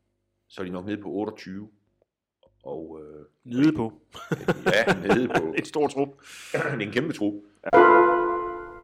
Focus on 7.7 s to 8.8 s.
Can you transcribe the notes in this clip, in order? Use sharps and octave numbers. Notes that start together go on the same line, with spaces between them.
F4 A4 B4 F5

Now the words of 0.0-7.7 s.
så er de nok nede på 28. Og øh, Nede på. ja, nede på. Et stort trup. det er en kæmpe trup. Ja.